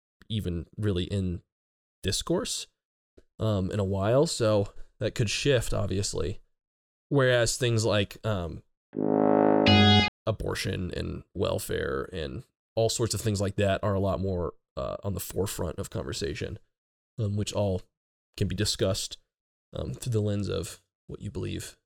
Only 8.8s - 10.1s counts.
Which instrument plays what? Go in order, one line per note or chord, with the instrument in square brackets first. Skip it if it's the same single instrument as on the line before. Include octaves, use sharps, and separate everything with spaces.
[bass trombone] G#1
[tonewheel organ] G2 G#3 F#5 [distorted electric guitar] G#4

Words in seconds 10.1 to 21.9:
abortion and welfare and all sorts of things like that are a lot more uh, on the forefront of conversation, um, which all can be discussed um, through the lens of what you believe.